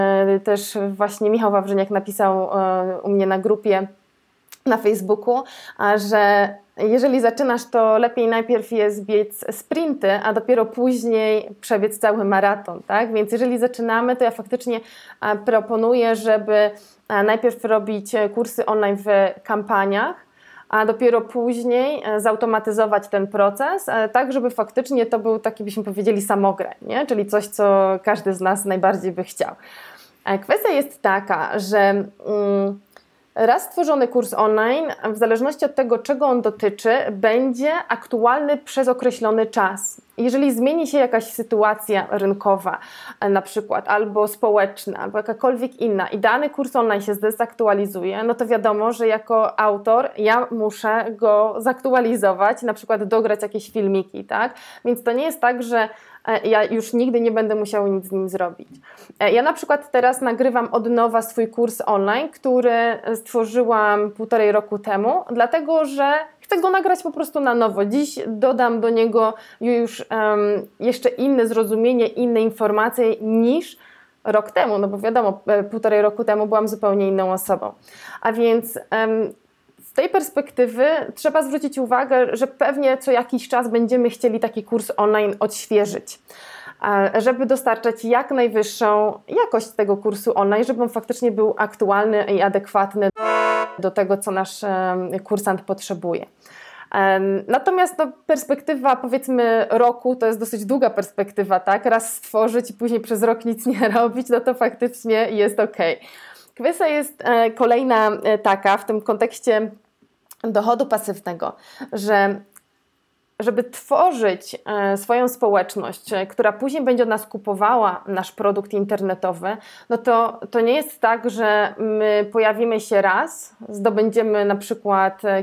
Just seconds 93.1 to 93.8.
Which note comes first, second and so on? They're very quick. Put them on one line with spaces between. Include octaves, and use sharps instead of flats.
A4 A3 F4 C#5 B4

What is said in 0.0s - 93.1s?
też właśnie Michał Wawrzyniak napisał u mnie na grupie na Facebooku, że jeżeli zaczynasz, to lepiej najpierw jest biec sprinty, a dopiero później przebiec cały maraton, tak? Więc jeżeli zaczynamy, to ja faktycznie proponuję, żeby najpierw robić kursy online w kampaniach, a dopiero później e, zautomatyzować ten proces, e, tak żeby faktycznie to był taki, byśmy powiedzieli, samograj, nie? czyli coś, co każdy z nas najbardziej by chciał. E, kwestia jest taka, że mm, Raz stworzony kurs online, w zależności od tego, czego on dotyczy, będzie aktualny przez określony czas. Jeżeli zmieni się jakaś sytuacja rynkowa, e, na przykład, albo społeczna, albo jakakolwiek inna, i dany kurs online się zdezaktualizuje, no to wiadomo, że jako autor ja muszę go zaktualizować, na przykład dograć jakieś filmiki, tak? Więc to nie jest tak, że E, ja już nigdy nie będę musiała nic z nim zrobić. E, ja na przykład teraz nagrywam od nowa swój kurs online, który stworzyłam półtorej roku temu, dlatego że chcę go nagrać po prostu na nowo. Dziś dodam do niego już um, jeszcze inne zrozumienie, inne informacje niż rok temu, no bo wiadomo, e, półtorej roku temu byłam zupełnie inną osobą. A więc um, z tej perspektywy trzeba zwrócić uwagę, że pewnie co jakiś czas będziemy chcieli taki kurs online odświeżyć żeby dostarczać jak najwyższą jakość tego kursu online, żeby on faktycznie był aktualny i adekwatny